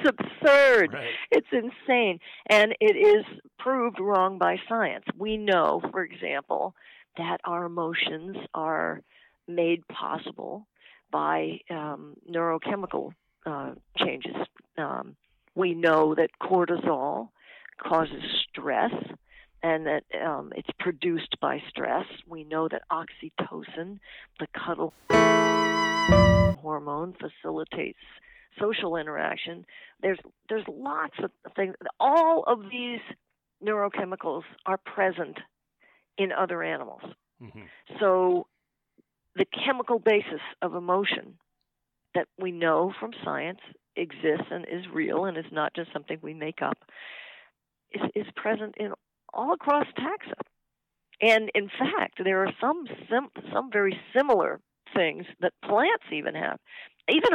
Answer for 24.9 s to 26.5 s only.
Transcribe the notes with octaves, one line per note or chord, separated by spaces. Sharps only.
E3 A3 G#4 B5
C#2 F#2 A2 F3 D5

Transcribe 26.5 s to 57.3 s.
hormone, facilitates social interaction. There's there's lots of things. All of these neurochemicals are present in other animals. Mm-hmm. So the chemical basis of emotion that we know from science exists and is real and is not just something we make up is, is present in all across taxa. And in fact, there are some sim- some very similar things that plants even have. Even